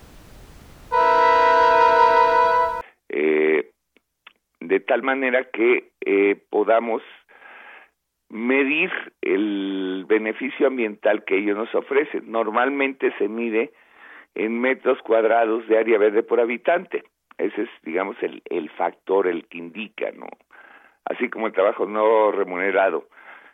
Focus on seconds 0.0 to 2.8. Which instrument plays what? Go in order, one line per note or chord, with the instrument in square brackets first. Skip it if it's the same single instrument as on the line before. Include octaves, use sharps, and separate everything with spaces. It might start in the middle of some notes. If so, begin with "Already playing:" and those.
[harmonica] A#4 B4 E5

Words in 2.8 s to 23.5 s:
eh, de tal manera que eh, podamos medir el beneficio ambiental que ellos nos ofrecen. Normalmente se mide en metros cuadrados de área verde por habitante. Ese es, digamos, el, el factor, el que indica, ¿no? Así como el trabajo no remunerado.